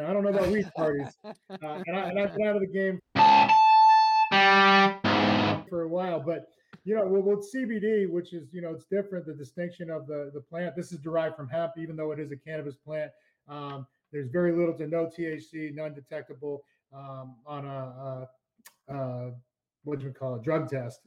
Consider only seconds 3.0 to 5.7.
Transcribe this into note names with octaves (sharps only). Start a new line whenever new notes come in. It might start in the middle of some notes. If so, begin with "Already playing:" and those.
C#2 A5
A5
G3
E2 G#2